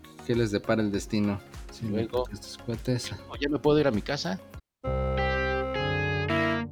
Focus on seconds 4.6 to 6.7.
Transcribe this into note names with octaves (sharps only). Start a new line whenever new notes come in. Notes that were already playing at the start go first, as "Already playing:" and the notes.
C2 C4
G4
F#2 D3 G#4
A#3 E4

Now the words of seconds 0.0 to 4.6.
qué les depara el destino. Sí, Luego. estos cuates. Ya me puedo ir a mi casa.